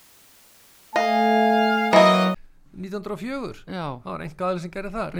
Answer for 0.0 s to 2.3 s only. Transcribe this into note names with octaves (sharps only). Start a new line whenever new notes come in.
A3 D#5 F5 G#5
E3 F#3 A#3 D#5